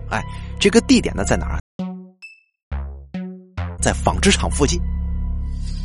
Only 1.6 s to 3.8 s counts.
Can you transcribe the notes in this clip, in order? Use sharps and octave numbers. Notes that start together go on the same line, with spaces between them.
F#3
E7
C#2
F#3
F2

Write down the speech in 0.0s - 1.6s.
哎，这个地点呢在哪儿？